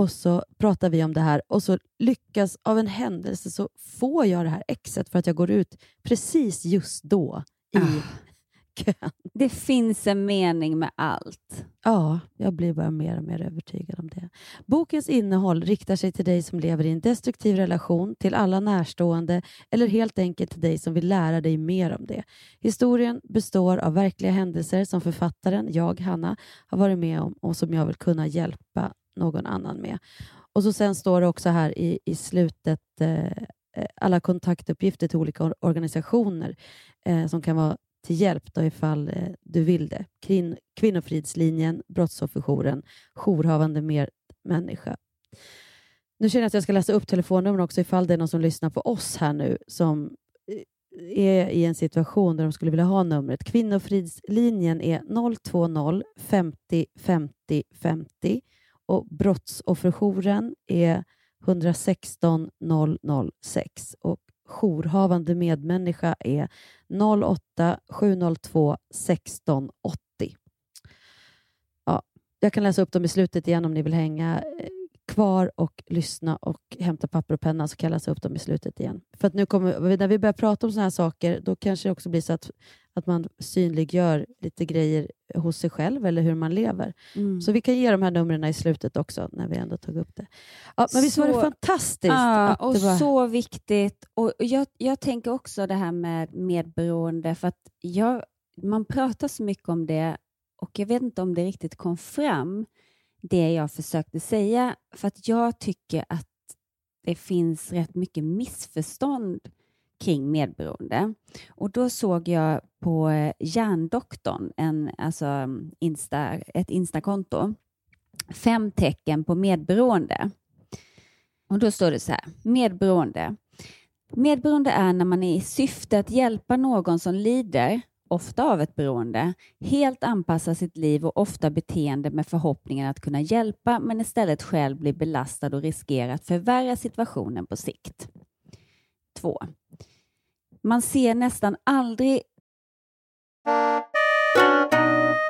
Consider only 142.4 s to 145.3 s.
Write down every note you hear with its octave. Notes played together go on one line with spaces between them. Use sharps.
A#3 D4
D5 D#5
C#4 D4 F#4 B4
B2 D4 D#4 D#5